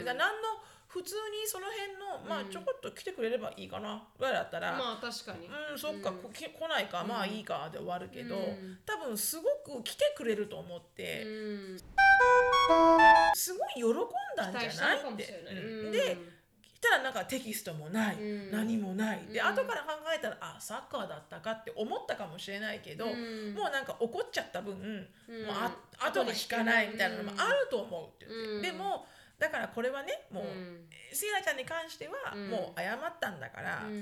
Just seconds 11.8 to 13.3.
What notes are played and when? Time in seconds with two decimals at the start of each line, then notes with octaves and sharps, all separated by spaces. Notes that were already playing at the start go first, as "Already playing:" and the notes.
11.98 G5
12.20 B4
12.52 C#6
12.69 E4
12.99 A5
13.15 G#5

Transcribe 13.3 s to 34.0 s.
すごい喜んだんじゃないって。もしたらなんかテキストもない、うん。何もない。で、うん。後から考えたらあサッカーだったかって思ったかもしれないけど、うん。もうなんか怒っちゃった分、うん。もうあ後に引かないみたいなのもあると思うって言って、うん。でもだからこれはねもう、うん。シーラちゃんに関してはうん。もう謝ったんだから、うん。